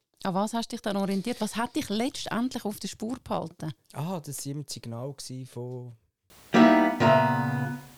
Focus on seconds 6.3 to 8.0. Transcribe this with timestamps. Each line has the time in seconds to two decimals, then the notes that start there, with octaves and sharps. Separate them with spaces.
6.54 G3 A#3 B3 D#4 E4
7.00 A#2 C#3 B3 E5 A#5